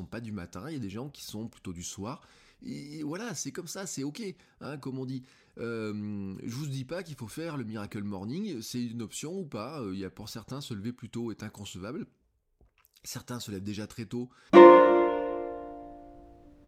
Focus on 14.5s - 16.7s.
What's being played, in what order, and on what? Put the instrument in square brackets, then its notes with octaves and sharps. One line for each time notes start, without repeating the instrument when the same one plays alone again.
[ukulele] D4 F4 A#4 C5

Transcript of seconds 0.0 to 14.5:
pas du matin. Il y a des gens qui sont plutôt du soir. Et voilà, c'est comme ça, c'est ok, hein, comme on dit. Euh, je vous dis pas qu'il faut faire le miracle morning, c'est une option ou pas. Euh, il y a pour certains se lever plus tôt est inconcevable. Certains se lèvent déjà très tôt